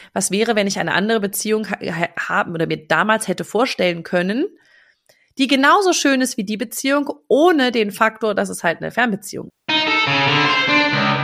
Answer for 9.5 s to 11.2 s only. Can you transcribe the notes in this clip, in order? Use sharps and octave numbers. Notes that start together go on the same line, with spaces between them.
D#4
A4
C#3
D3
C5
D4
C#2